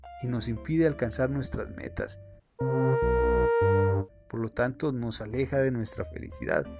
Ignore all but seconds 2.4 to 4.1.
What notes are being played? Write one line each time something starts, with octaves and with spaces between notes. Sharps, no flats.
C3 A#4
B1
G2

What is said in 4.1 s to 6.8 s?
por lo tanto nos aleja de nuestra felicidad.